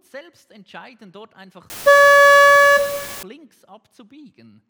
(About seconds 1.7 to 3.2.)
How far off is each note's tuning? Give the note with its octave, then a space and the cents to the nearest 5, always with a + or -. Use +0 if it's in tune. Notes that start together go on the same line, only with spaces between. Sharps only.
C#5 +40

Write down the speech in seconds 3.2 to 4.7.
links abzubiegen.